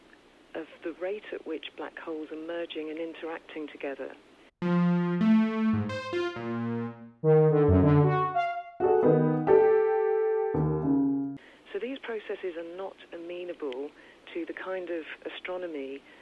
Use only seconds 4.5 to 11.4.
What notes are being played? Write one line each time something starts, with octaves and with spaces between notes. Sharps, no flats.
F3
A3
G#2
C5
F4
A#2
D#3
D3
F#2
D3
F#4
F5
F#4 G#4 A4
D#3 B3
G4 A4
D#2
C#3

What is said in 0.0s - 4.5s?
of the rate at which black holes are merging and interacting together.